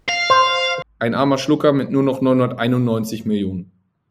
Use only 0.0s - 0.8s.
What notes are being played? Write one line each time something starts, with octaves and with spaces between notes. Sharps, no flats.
F5
C5